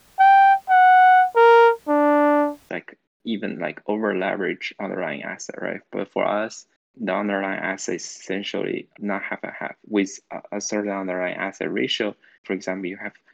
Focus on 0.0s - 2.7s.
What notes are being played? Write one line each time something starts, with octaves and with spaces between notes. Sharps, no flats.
G5
F#5
A#4
D4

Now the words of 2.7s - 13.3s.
like even like over leverage underlying asset, right? But for us, the underlying asset is essentially not half and half with a, a certain underlying asset ratio. For example, you have